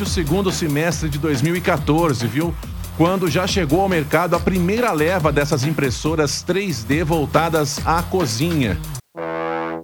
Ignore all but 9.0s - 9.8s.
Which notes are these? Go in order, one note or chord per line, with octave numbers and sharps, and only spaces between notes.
E2 E3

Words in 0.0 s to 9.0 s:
o segundo semestre de 2014, viu? Quando já chegou ao mercado a primeira leva dessas impressoras 3D voltadas à cozinha.